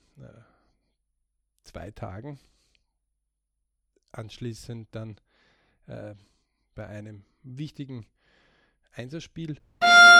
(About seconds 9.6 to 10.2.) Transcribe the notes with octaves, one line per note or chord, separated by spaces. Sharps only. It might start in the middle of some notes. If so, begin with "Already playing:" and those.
F5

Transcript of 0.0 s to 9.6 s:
äh, zwei Tagen. Anschließend dann äh, bei einem wichtigen Einserspiel